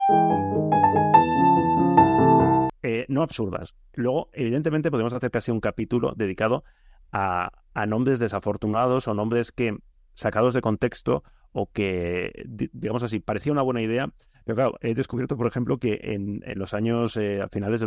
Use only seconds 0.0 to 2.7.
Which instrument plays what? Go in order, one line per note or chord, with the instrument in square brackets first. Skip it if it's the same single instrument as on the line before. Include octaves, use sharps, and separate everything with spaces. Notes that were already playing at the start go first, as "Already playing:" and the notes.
Already playing: [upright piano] G5
E3 G#3
G2 G#5
D#3 G#3
G2 G#5
A5
D#3 G#3 G#5
E2 A5
C#3 F3
E2
C#3 F3
C2 A5
C3 E3 A3
C2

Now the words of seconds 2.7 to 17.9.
No absurdas. Luego, evidentemente, podemos hacer casi un capítulo dedicado a, a nombres desafortunados o nombres que sacados de contexto o que, di- digamos así, parecía una buena idea. Pero claro, he descubierto, por ejemplo, que en, en los años, eh, a finales de